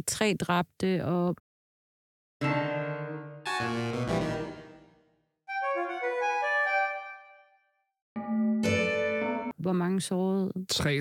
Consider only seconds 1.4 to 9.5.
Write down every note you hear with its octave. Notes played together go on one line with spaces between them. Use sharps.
D3 D#3 A5
F#4 G#5 A5
A#2
A#2
B2
A#1 E3 G3
D#3
G5
C#5
F4
F#5
B4
G#5
D5
G5
A3
A4 B4 D5
B3